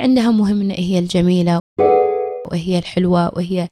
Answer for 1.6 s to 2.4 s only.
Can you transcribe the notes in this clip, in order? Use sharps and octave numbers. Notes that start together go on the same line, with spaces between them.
G#4 A4 B4 D5 E5 F#5